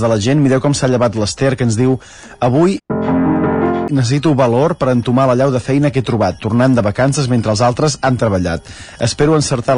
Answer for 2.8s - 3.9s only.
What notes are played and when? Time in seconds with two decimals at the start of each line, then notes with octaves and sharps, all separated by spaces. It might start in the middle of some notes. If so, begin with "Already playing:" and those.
2.90 F1
3.08 F2
3.25 D#3
3.43 F1
3.62 F4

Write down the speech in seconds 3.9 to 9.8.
necessito valor per entomar la llau de feina que he trobat, tornant de vacances mentre els altres han treballat. Espero encertar